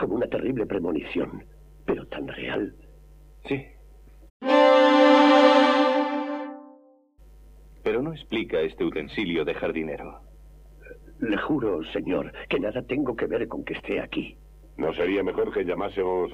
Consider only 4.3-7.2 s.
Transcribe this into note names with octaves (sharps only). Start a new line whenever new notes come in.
C4 D4